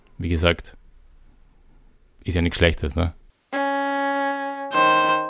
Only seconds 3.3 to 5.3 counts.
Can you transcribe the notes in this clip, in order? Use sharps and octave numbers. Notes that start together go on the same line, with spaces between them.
C#4
D#3 C5